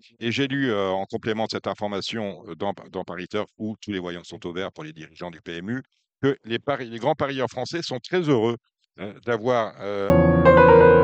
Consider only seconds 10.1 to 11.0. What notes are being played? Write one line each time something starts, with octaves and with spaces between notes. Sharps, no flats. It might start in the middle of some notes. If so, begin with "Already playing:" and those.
Already playing: E2 C#3 F3 C#5
C5
B4
A#4
B4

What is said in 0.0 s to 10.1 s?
Et j'ai lu euh, en complément de cette information euh, dans, dans Paris Turf, où tous les voyants sont ouverts pour les dirigeants du PMU, que les, paris, les grands parieurs français sont très heureux euh, d'avoir.